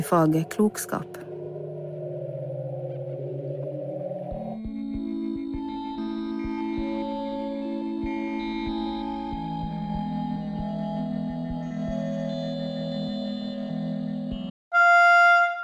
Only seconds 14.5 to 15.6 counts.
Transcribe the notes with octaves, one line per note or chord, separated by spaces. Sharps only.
F5